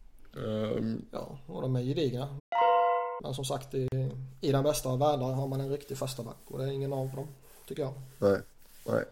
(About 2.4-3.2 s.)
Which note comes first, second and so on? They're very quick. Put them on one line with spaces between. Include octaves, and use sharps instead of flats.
F5 A#5 C6 B4